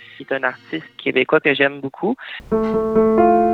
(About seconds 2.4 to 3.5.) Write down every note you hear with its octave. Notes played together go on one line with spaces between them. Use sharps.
A3
A3
A3
F4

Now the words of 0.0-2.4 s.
qui est un artiste québécois que j'aime beaucoup,